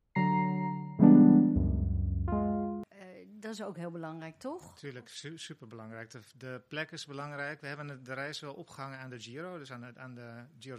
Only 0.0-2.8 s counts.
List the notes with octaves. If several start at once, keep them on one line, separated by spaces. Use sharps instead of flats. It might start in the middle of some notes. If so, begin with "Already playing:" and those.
D3 F#3 A#5 C7
C#3 E3 G3 G#3 B3 D4
C#2 F#2
G#3 F4